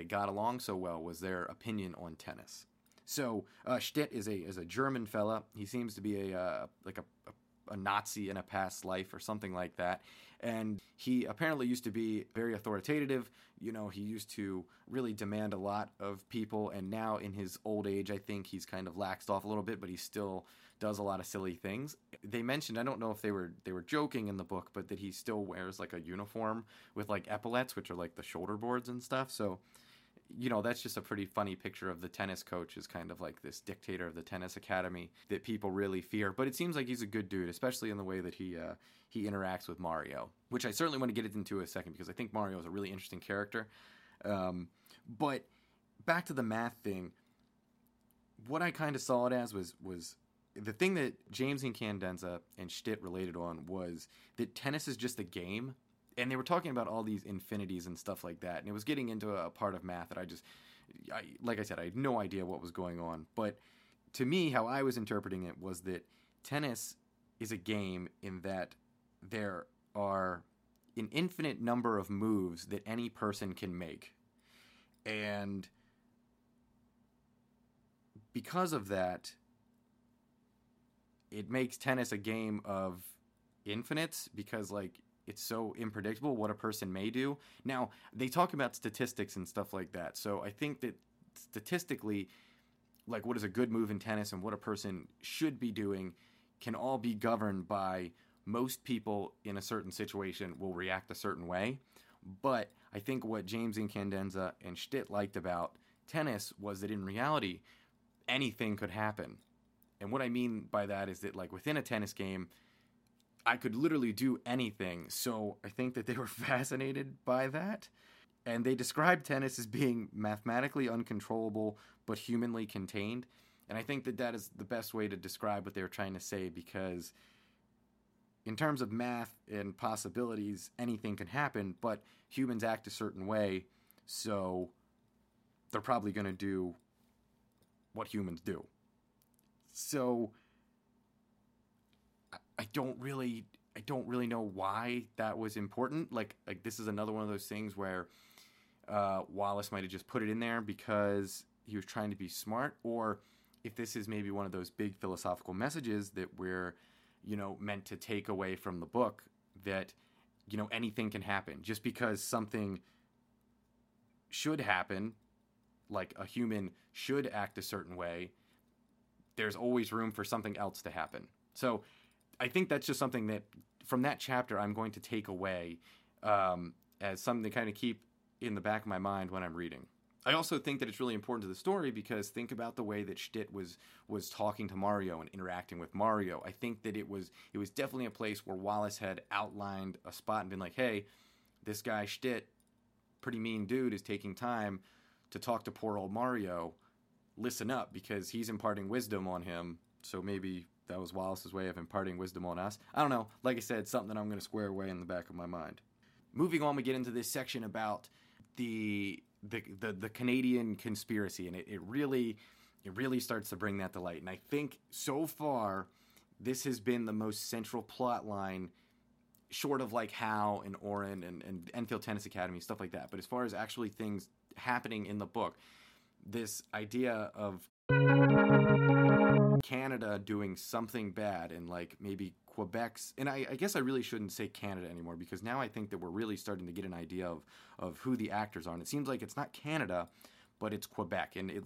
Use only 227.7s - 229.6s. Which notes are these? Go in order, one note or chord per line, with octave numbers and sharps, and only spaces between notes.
C#3 B4
C#4
G#3 A#4
C#3
C#3
C#4
G#3
C#3